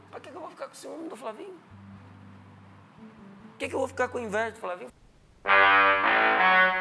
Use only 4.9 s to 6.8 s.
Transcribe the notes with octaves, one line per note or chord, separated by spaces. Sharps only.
G2
A1
F#3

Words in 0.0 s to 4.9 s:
Para que eu vou ficar com ciúme do Flavinho? Por que, que eu vou ficar com inveja do Flavinho?